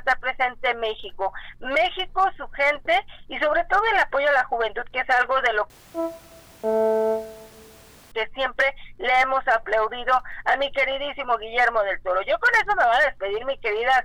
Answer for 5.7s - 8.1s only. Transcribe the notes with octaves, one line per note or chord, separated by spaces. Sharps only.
E4
A3